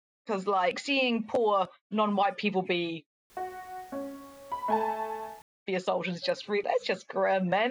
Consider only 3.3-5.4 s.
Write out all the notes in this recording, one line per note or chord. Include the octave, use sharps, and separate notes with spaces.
F#4
C#4
B5
A3 G#5 A5